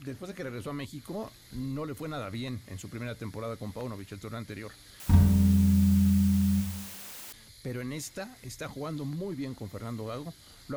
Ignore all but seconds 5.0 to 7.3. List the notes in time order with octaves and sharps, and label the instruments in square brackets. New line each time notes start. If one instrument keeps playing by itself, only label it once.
[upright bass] F2 G3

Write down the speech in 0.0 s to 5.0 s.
después de que regresó a México, no le fue nada bien en su primera temporada con Paunovic, el torneo anterior.